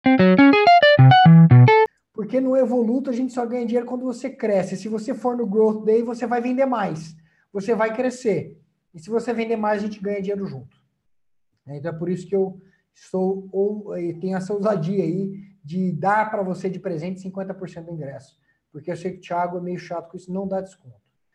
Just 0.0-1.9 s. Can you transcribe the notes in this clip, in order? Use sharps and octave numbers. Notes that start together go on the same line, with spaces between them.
C4
F#3
C#4
G#4
F5
D5
C3
F#5
E3
B2
A4